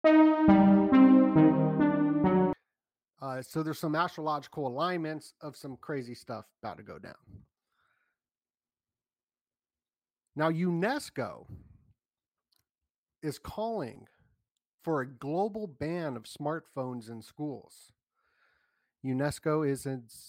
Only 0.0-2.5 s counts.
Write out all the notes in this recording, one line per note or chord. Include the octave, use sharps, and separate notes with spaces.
D#4
G3
C4
D#3
D4
F#3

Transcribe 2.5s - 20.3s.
Uh, so there's some astrological alignments of some crazy stuff about to go down. Now, UNESCO is calling for a global ban of smartphones in schools. UNESCO is in,